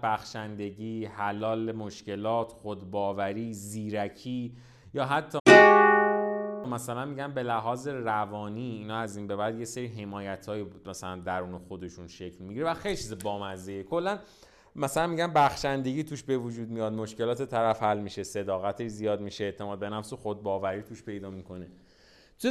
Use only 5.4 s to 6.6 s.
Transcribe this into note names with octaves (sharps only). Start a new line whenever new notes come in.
G#3 F#4 G4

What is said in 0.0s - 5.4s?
بخشندگی، حلال مشکلات، خودباوری، زیرکی یا حتی